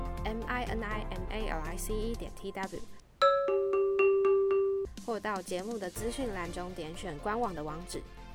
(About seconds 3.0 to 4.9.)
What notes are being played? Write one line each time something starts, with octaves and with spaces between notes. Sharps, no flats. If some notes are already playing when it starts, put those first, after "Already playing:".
C#5 E6
G4
G4
G4
G4
G4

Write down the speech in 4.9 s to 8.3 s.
或到节目的资讯栏中点选官网的网址，